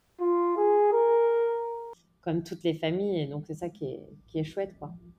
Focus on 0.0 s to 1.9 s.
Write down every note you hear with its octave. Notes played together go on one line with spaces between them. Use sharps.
F4
G#4
A#4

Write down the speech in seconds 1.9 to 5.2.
comme toutes les familles. Et donc, c'est ça qui est, qui est chouette, quoi.